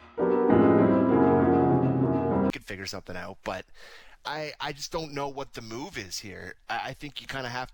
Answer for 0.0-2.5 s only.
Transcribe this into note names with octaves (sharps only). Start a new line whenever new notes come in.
F#3 B3 D4 G4 A#4
A2 F3 G#3 C#4
G3 C4 E4
F#2 C#3 F#3 A#3
C#3 F3 G#3 C#4 F#4
C3 E3 G#3
F#2 D3 F#3 A#3
G3 C4 E4 G4 A#4